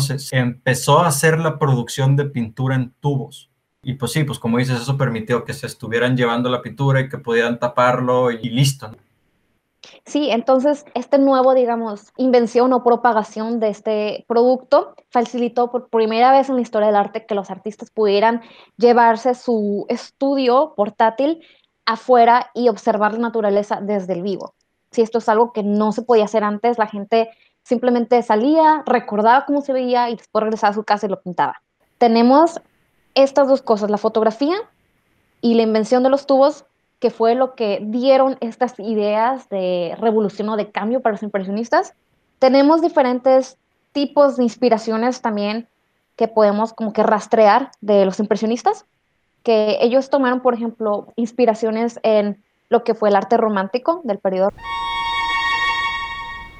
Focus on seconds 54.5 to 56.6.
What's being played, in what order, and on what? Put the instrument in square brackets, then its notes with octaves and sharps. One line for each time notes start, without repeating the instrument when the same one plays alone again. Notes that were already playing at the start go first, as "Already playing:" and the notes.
[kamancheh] A#5 C#6